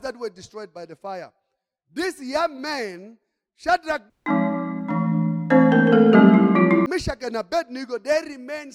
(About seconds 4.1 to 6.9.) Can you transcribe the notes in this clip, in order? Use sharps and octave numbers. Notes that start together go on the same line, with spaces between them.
F3 G#3 C4 D#4
E3 A3 D4
E3 A3 C4 D4 C5
A#3 A#4
A#4
A3 A4
F#3 G3 A3 C4 D#4 G4
E4
F3 F4
E4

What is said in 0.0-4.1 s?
that were destroyed by the fire. These young men, Shadrach,